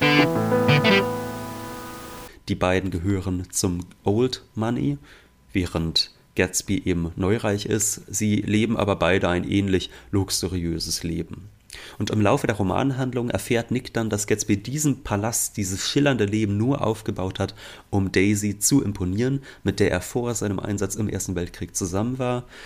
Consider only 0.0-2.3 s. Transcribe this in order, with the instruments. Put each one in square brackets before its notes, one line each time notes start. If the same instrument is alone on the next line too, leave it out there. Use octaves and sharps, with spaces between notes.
[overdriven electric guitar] D3 [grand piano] B3
[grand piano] E3
A2
B3
[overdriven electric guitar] D3 [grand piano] B3
[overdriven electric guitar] A3 [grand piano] B3
[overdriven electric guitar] G3